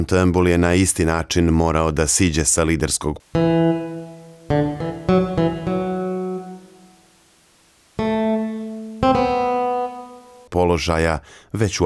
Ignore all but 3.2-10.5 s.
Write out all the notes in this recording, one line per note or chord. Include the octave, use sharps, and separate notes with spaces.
E3
D3
E3
F#3
E3
F#3
A3
C4
B3